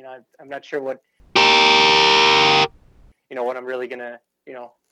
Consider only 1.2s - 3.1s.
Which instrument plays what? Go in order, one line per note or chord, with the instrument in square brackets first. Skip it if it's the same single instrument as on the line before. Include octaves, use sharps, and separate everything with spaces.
[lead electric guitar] G4 A#4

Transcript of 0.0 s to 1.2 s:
You know, I'm not sure what